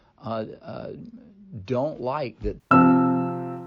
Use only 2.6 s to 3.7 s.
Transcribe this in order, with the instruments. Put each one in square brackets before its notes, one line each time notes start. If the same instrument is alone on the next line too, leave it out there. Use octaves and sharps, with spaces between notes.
[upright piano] C3 F3 C4 E6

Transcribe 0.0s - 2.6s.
uh, uh don't like that